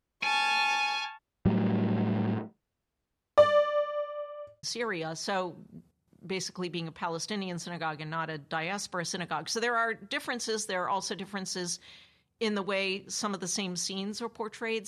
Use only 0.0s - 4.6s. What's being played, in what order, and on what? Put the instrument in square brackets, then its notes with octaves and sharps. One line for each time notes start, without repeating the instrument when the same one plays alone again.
[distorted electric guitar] G#5 [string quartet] A5 C#6 F6
[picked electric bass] A2 F#3 G3
[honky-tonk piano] D5